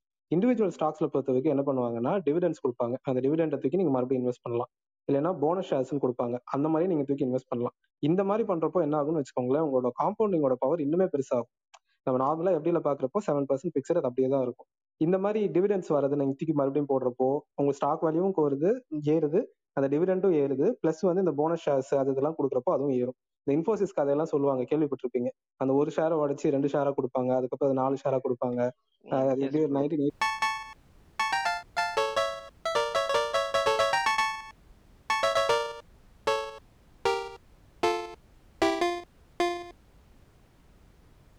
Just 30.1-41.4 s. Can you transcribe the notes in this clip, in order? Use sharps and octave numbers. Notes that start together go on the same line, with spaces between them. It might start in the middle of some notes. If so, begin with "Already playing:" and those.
A5 C#6
A5 C#6
A5 C#6
G5 A#5
F5 A5
F5 A5
A4 C#5
C#5 E5
E5
A#4 D5
C#5 E5
C#5
A#4 D5
C#5 E5
C#5 E5
A4 C#5
C#5 E5
G5 A#5
A5 C#6
A5 C#6
A5 C#6
C#5 E5
C#5 E5
A#4 D5
A4 C#5
G4 A#4
F4 A4
E4 G4
F4
F4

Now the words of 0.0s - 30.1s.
இண்டிவிஜுவல் ஸ்டாக்ஸ்ல பொறுத்த வரைக்கும் என்ன பண்ணுவாங்கன்னா டிவிடென்ஸ் கொடுப்பாங்க. அந்த டிவிடெண்டை தூக்கி நீங்க மறுபடியும் இன்வெஸ்ட் பண்ணலாம். இல்லைன்னா போனஸ் ஷேர்ஸ்னு கொடுப்பாங்க. அந்த மாதிரி நீங்க தூக்கி இன்வெஸ்ட் பண்ணலாம். இந்த மாதிரி பண்றப்போ என்ன ஆகும்னு வச்சுக்கோங்களேன் உங்களோட காம்பவுண்டிங்கோட பவர் இன்னுமே பெருசாகும். நம்ம நார்மலா எப்படில பாக்குறப்போ செவன் பர்சன்ட் பிக்சட் அது அப்படியே தான் இருக்கும். இந்த மாதிரி டிவிடெண்ட்ஸ் வரது நீங்க தூக்கி மறுபடியும் போடுறப்போ உங்க ஸ்டாக் வேல்யூவும் கோருது ஏறுது அந்த டிவிடெண்டும் ஏறுது பிளஸ் வந்து இந்த போனஸ் ஷேர்ஸ் அது இதெல்லாம் கொடுக்குறப்போ அதுவும் ஏறும். இந்த இன்ஃபோசிஸ் கதையெல்லாம் சொல்லுவாங்க கேள்விப்பட்டிருப்பீங்க. அந்த ஒரு ஷேரை உடச்சு ரெண்டு ஷேரா கொடுப்பாங்க அதுக்கப்புறம் அது நாலு ஷேரா கொடுப்பாங்க.